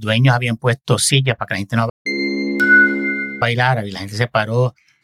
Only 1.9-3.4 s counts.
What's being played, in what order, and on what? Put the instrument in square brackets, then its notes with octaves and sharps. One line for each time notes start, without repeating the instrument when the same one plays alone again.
[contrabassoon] C#2 [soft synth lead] C7
[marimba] F#6